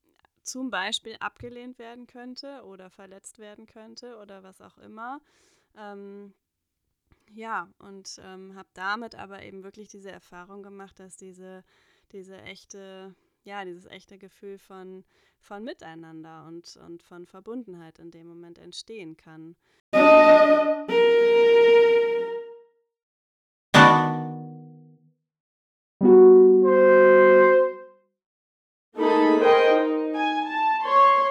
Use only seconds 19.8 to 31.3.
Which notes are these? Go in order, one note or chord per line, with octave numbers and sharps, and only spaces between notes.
D4 D#5
A#4
D#3 B3 D4 F#4 D5
G3 B3 F#4
C5
A3 A#3 D#4 G#4 A4 B5
G#4 A#4 C5 D#5 G5
D#4
G#5
A5
C#5 C6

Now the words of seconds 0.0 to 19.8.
zum Beispiel abgelehnt werden könnte oder verletzt werden könnte oder was auch immer. Ja, und ähm, habe damit aber eben wirklich diese Erfahrung gemacht, dass diese, diese echte, ja, dieses echte Gefühl von, von Miteinander und, und von Verbundenheit in dem Moment entstehen kann.